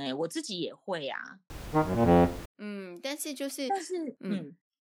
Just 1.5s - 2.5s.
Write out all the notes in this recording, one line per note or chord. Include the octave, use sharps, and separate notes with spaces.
D#3
F#2
A#2
F2